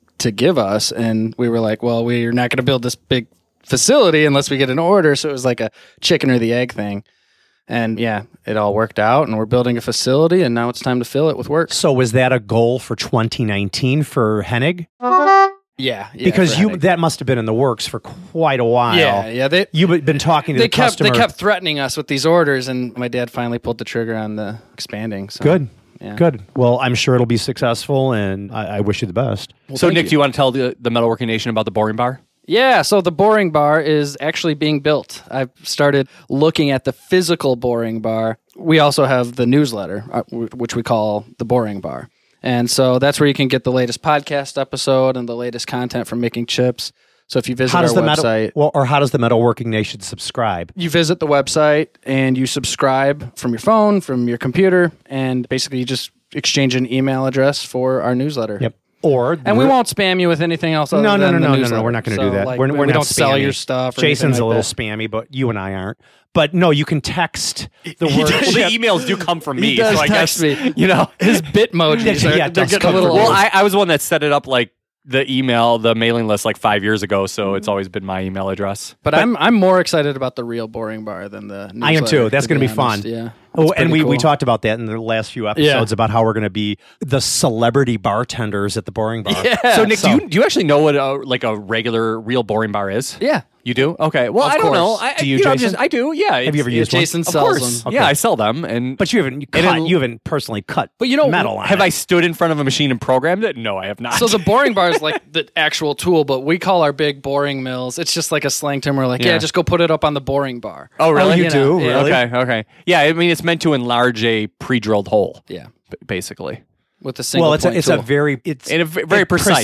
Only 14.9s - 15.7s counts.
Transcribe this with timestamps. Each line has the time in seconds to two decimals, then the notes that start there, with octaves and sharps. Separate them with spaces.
15.02 B3
15.10 F#4
15.18 D4
15.25 G4